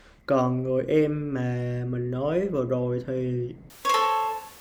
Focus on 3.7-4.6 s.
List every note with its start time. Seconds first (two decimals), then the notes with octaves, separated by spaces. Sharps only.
3.85 C#5
3.89 C5
3.94 A4